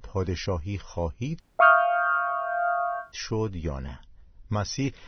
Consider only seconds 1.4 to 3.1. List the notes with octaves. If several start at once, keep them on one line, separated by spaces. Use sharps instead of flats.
E5 F5 C#6 D#6 F6 G6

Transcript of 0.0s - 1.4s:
پادشاهی خواهید